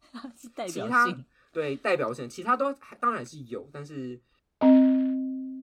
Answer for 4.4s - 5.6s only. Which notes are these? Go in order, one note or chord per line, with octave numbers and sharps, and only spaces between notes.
C4 D#5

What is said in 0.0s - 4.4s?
是代表性，对代表性，其他都当然是有，但是